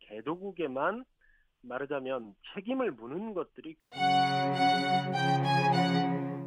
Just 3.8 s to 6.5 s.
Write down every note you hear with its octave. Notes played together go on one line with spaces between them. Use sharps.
C#3 F#3 F#5
F#5
C#3 F3 G5
G#5
F#5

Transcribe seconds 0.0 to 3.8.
개도국에만 말하자면 책임을 묻는 것들이